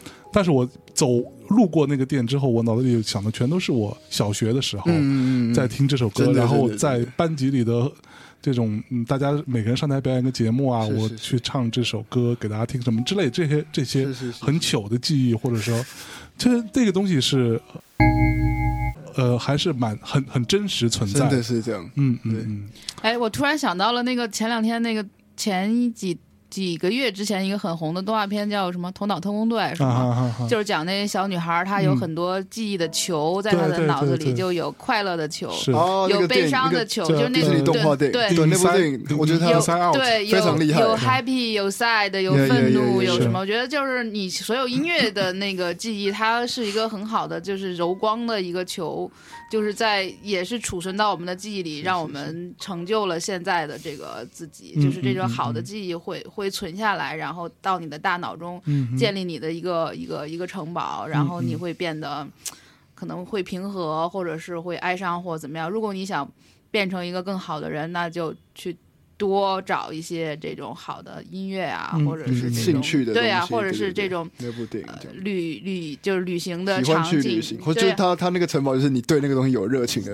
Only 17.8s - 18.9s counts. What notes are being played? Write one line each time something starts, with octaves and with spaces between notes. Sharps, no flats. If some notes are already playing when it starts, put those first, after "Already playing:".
A1 B2 D#4 G#5 C7 C#7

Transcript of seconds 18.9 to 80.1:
呃还是蛮很很真实存在真的是这样。嗯嗯嗯。哎，我突然想到了那个前两天那个前几几个月之前一个很红的动画片，叫什么《头脑特工队》是啊吗？哈哈哈，就是讲那小女孩，她有嗯很多记忆的球，在她的脑子里就有快乐的球，是。哦，那有悲伤的球，就是那种动画电影，对。对那部电影，我觉得它有对，有非常厉害。有 happy，有 sad，有愤 yeah, 怒，yeah, 有.什么？我觉得就是你所有音乐的那个记忆，它是一个很好的，就是柔光的一个球，就是在也是储存到我们的记忆里，让我们成就了现在的这个自己。嗯就是这种好的嗯记忆会会存下来，然后到你的大脑中嗯建立你的一个一个一个城堡，然后你会变得可能会平和，或者是会哀伤或怎么样。如果你想变成一个更好的人，那就去多找一些这种好的音乐啊，嗯或者是兴趣的对啊，或者对对对是这种那部电影呃。旅旅就是旅行的场景旅行，，或者他他那个城堡，就是你对那个东西有热情的。